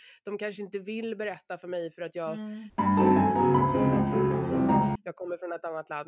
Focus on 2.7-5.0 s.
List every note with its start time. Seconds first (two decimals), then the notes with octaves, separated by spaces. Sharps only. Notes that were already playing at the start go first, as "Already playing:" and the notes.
2.78 G2 B5
2.97 D#3 F#3 A3 C4 A5
3.16 F#2 G#5
3.35 C#3 F#3 B3 A#5
3.54 D2 B5
3.73 C#3 F3 G#3 C4
3.92 C#2
4.12 C#3 F#3 A3
4.31 F2
4.49 C3 E3 G3 C4
4.69 C#2 A#5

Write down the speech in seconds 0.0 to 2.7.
de kanske inte vill berätta för mig för att jag Mm.